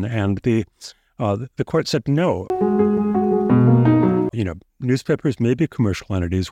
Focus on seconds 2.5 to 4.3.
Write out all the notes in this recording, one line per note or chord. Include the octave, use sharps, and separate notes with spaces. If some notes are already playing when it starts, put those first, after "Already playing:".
Already playing: F#4
G#3
G#4
G#3
F#4
G#3
B2
A#3
D#4
F#3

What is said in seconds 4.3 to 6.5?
You know, newspapers may be commercial entities.